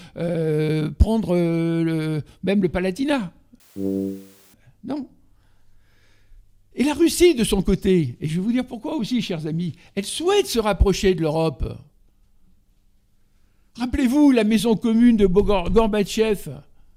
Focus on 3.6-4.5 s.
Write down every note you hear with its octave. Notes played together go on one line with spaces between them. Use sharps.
G2